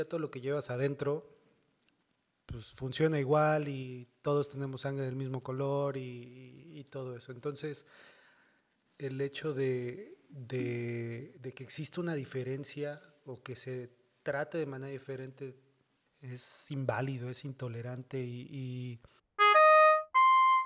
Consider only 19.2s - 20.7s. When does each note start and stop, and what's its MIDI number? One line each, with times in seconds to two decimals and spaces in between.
19.40 19.53 68
19.55 19.97 75
20.15 20.60 84